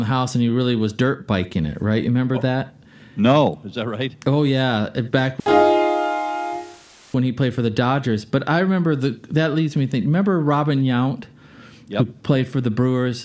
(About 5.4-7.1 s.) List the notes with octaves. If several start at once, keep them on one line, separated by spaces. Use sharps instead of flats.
D#4 F4 G#4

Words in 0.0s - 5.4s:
the house, and he really was dirt biking it. Right? You remember that? No, is that right? Oh yeah, back